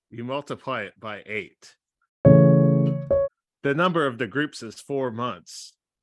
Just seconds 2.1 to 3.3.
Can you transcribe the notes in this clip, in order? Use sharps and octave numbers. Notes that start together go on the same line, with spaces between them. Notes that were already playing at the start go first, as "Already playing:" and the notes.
C#3 E3 A3 C#5
C#5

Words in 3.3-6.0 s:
The number of the groups is four months.